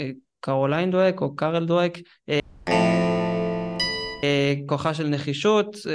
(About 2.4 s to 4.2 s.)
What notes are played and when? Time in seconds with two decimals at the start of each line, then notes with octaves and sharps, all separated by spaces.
2.67 F2 A2
3.80 B5